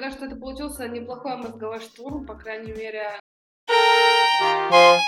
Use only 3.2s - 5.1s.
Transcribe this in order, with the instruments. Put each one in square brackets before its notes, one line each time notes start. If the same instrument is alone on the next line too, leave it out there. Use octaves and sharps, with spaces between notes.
[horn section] A4 A#4 [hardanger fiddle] G5 A#5
[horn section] D#3 F4 G4
[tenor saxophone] F3 [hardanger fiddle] G#5 [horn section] C6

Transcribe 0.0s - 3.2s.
кажется, это получился неплохой мозговой штурм, по крайней мере,